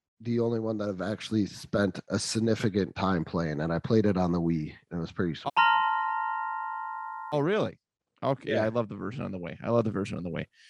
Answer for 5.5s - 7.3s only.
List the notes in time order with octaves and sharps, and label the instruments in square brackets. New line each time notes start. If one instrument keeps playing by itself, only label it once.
[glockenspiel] A5 A#5 C6 F6 A#6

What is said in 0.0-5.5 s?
the only one that I've actually spent a significant time playing, and I played it on the Wii, and it was pretty sweet.